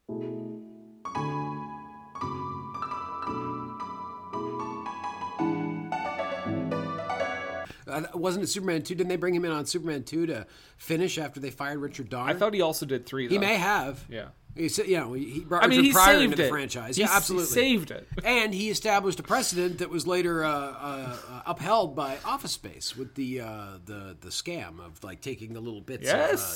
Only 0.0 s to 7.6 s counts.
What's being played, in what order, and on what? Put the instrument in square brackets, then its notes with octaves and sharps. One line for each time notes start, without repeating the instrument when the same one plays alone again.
[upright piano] B2 A3 E4 G#4
[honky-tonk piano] C#6
[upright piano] D2 D3 A3 D4 A4 [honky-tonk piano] G#5 B5
[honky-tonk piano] C#6
[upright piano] G#1 F#2 C#3 F#3 A3 [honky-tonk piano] B5 D6
[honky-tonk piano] D6
E6
B5 D6
E6
[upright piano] B1 B2 A3 D4 A4 [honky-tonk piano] B5 D6
[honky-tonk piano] B5 D6
[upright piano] B2 A3 E4 G#4 [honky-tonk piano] B5 D6
[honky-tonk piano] A5 C#6
G#5 B5
G#5 B5
G#5 B5
[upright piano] A2 E3 G#3 D4 [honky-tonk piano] F#5 A5
[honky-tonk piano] F#5 A5
D5 F#5
C#5 E5
C#5
[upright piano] G#1 G#2 E3
[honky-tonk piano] B4 D5
E5
F#5
C#5 E5